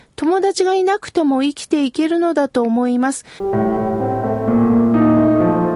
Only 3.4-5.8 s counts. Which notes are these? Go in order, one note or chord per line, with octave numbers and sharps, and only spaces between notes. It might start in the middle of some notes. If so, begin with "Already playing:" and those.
Already playing: G3
A2
A2
C4
A3
A#2
A#2
D#4
A3
F3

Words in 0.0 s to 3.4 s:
友達がいなくても生きていけるのだと思います。